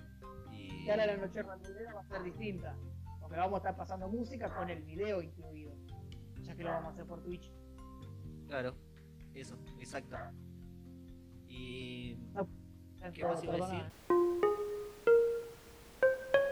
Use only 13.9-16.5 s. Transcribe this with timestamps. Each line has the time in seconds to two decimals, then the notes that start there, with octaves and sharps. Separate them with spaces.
14.10 F4
14.43 G#4
15.07 A#4
16.03 C5
16.34 C#5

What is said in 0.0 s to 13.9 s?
Y Y ahora la noche randulera va a ser distinta. Porque vamos a estar pasando música con el video incluido. Ya que lo vamos a hacer por Twitch. claro, eso, exacto. Y Eh, ¿qué más iba a decir?